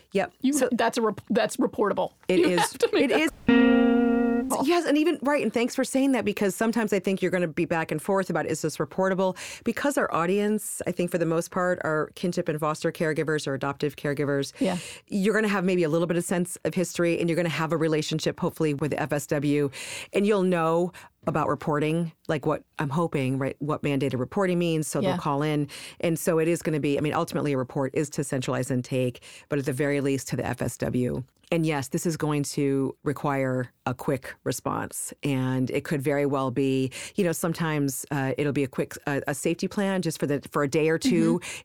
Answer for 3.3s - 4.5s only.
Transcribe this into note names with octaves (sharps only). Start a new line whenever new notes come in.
A#3 C4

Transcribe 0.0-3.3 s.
Yep. You, So- that's a rep- that's reportable. It You is. have to make It is.